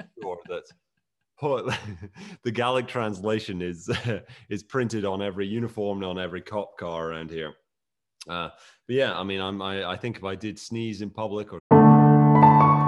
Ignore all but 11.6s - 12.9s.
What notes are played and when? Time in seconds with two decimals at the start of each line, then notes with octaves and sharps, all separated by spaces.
11.71 D3 A3 A5
12.35 B5
12.43 A5
12.61 C#6